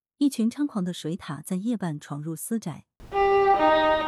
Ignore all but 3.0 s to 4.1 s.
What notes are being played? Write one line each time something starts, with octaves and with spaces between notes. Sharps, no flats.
G4
D#4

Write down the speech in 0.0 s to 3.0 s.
一群猖狂的水獭在夜半闯入私宅，